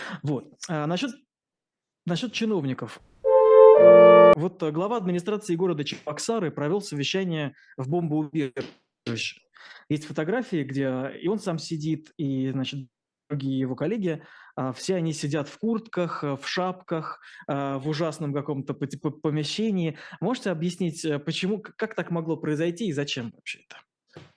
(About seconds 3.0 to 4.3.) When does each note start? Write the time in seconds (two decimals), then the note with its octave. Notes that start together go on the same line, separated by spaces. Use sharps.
3.26 A4 C5
3.74 A#2 F3 A3 A#4 D5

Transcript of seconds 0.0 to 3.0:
Вот. Насчет Насчет чиновников.